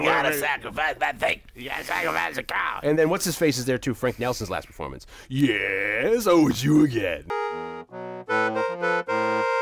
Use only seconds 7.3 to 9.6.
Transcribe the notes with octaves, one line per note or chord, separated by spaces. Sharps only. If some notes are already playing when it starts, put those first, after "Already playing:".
Already playing: G#4 A#4
E2
B2 F#3
A2 A4 B4
A#4 C5
F3
A4 B4
A2 A#4 C5